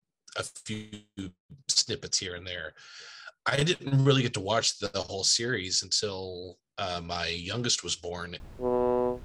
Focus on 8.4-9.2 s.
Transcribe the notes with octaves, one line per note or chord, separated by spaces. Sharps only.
B2